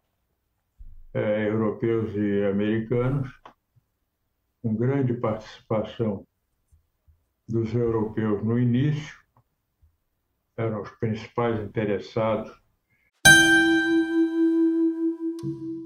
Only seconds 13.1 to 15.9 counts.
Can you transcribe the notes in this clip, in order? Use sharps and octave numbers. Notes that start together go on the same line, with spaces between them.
E4 G5